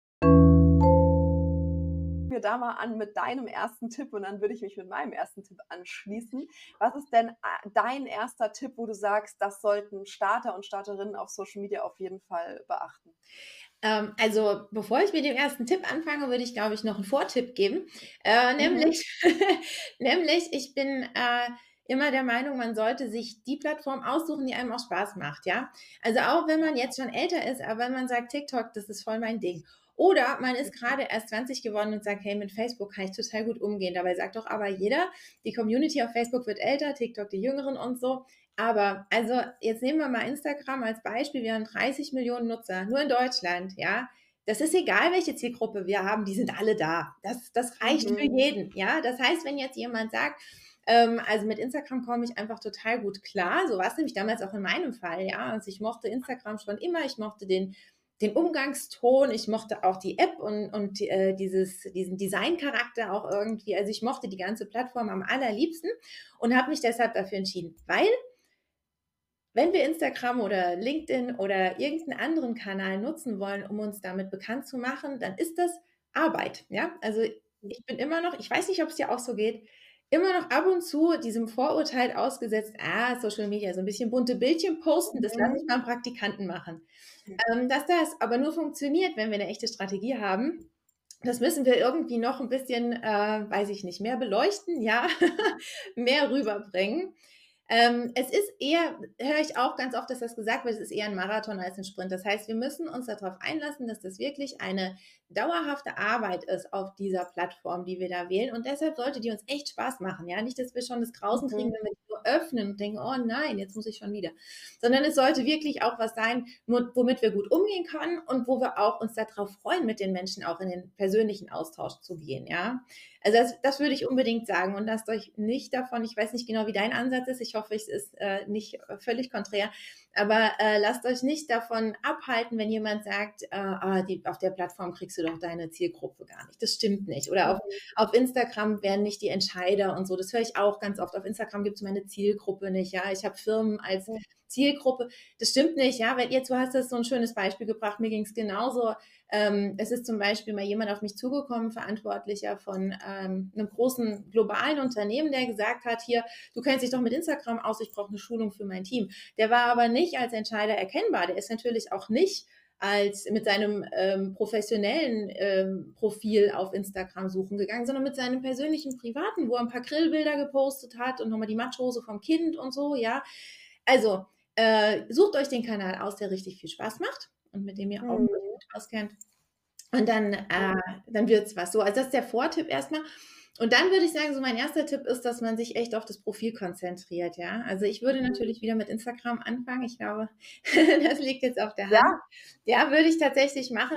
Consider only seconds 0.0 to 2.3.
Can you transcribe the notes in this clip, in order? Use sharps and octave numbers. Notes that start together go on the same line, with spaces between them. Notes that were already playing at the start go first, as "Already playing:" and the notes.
E2 E3 C#4 B4 C#6
C5 A5